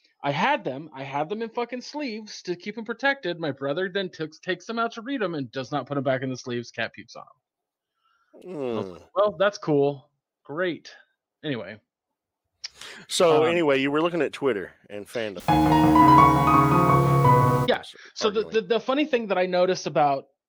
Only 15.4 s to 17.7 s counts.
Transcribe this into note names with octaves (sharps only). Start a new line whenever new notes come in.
D#2 G#5
D#2
A#5
D#2
B5
C#3
B5
D#2 C#6
D#2
D#6
C#3 C#6
F3 D#6
C#2 C#6
C#2
B2 B5
B2